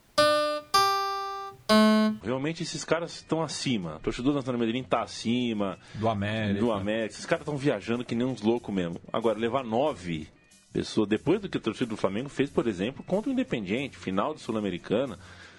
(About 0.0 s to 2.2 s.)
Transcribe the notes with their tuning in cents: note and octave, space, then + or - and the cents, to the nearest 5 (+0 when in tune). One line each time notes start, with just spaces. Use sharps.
D4 +30
G4 +5
A3 -35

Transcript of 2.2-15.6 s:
Realmente esses caras estão acima. O torcedor do Antônio Medellín está acima. Do América. Do América. Esses caras estão viajando que nem uns loucos mesmo. Agora, levar nove pessoas, depois do que a torcida do Flamengo fez, por exemplo, contra o Independiente, final de Sul-Americana,